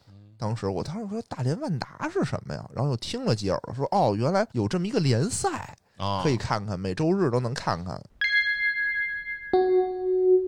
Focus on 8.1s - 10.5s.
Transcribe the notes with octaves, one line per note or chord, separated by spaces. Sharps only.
G#6 C7
F#4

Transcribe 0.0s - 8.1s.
嗯当时我当时说大连万达是什么呀？然后又听了几耳朵，说哦，原来有这么一个联赛，啊，可以看看，每周日都能看看。